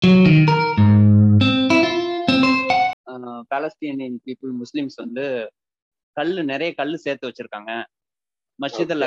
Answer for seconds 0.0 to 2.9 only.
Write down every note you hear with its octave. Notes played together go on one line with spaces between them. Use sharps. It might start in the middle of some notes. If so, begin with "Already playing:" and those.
F#3
D#3
A#4
G#2
C4
E4
F4
C4
C5
F#5